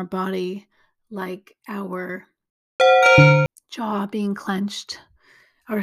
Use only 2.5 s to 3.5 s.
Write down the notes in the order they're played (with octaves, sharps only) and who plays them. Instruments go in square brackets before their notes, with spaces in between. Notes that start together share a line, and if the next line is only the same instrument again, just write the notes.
[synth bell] C5 F#5
[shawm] A#4 [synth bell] C5 F6
[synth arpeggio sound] D3 C#7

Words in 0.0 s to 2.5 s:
body, like our